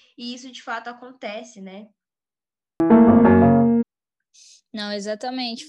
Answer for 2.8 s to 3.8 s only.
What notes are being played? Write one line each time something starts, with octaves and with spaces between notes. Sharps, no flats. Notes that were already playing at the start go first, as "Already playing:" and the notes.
Already playing: E3
A3 A#3
G#1
F#2
C#3